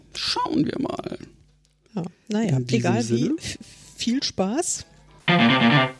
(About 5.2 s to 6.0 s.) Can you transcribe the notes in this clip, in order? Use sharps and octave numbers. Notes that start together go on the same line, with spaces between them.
F3
A#2
C3
A#2
D3
C3